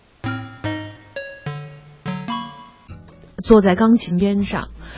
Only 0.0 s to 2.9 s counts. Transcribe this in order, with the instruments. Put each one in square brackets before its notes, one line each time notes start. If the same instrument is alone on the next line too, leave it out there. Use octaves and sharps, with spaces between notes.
[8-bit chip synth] A2 C4 F6
G#2 D#4 D#5
C#5
D3
D3 F#3
A#3 B5 C#6